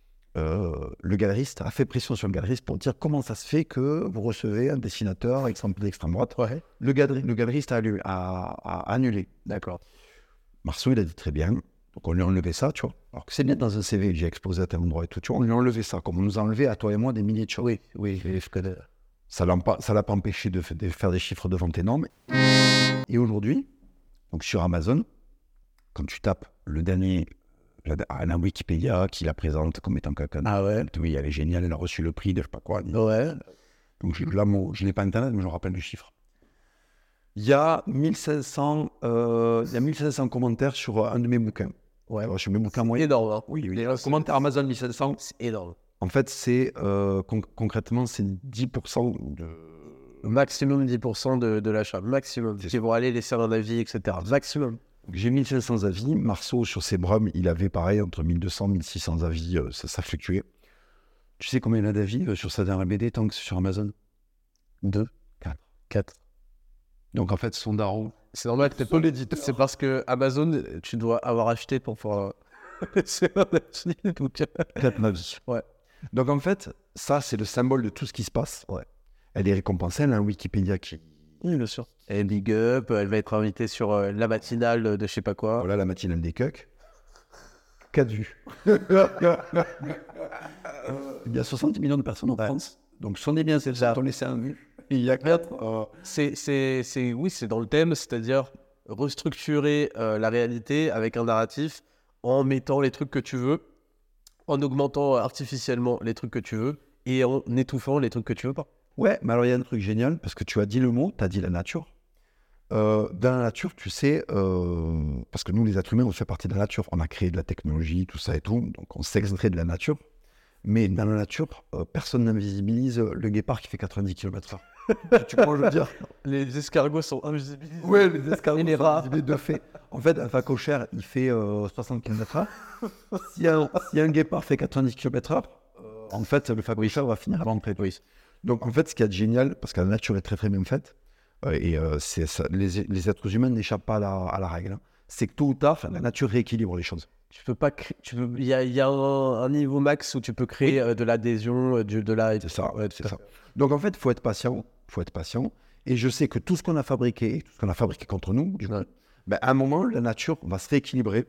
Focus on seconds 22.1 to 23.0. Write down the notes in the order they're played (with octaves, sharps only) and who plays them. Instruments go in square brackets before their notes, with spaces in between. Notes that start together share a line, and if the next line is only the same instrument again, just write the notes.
[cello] C3 G#3 [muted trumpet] D#4